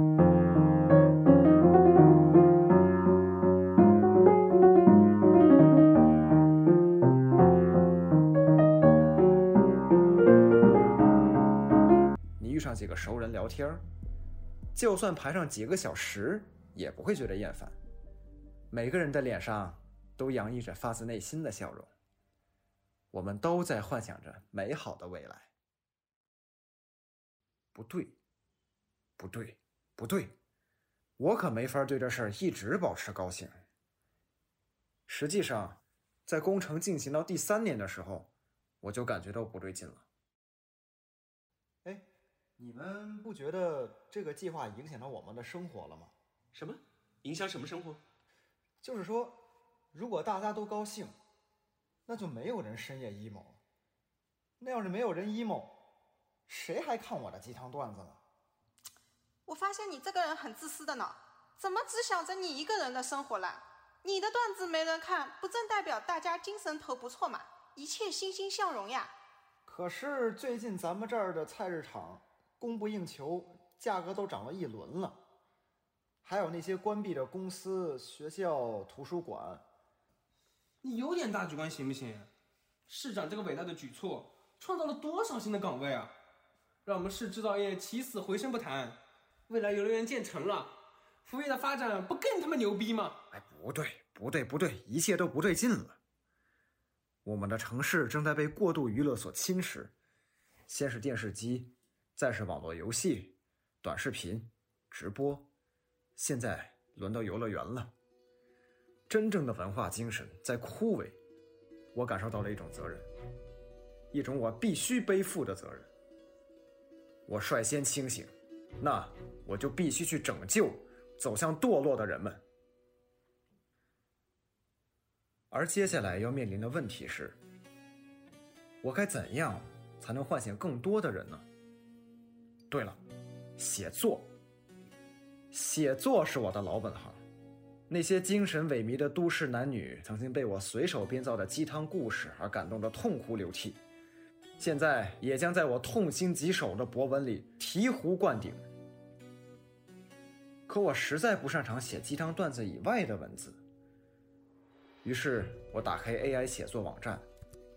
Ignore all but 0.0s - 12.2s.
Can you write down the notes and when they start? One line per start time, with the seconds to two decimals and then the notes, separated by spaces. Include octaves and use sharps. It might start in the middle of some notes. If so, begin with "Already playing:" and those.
Already playing: D#3
0.18 F2
0.55 D#3
0.90 D#3 C#5
1.26 F2 C#4
1.45 D#4
1.62 F2 F4
1.74 F#4
1.85 F4
1.96 D#3 F#4
2.07 F4
2.34 F3 F4
2.70 F#2
3.06 F#2
3.42 F#2
3.78 G#2 F4
4.02 F#4
4.15 F#3
4.26 G#4
4.50 F#3 F4
4.62 F#4
4.75 F4
4.87 G#2
5.22 F#3 D#4
5.34 F4
5.40 D#4
5.50 C#4
5.59 D#3 D#4
5.72 C#4
5.77 D#4
5.95 D#2
6.30 D#3
6.66 F3
7.02 C3
7.31 F4
7.38 F2 F#4
7.74 F2
8.11 D#3
8.35 C#5
8.47 D#3
8.58 D#5
8.82 D#2 C#5
9.18 F#3
9.55 C2
9.90 F3
10.18 A#4
10.26 A#2 C5
10.51 A#4
10.62 C2
10.74 G#4
10.98 C#2 D#4
11.34 C#2
11.70 C#2 D#4
11.89 F4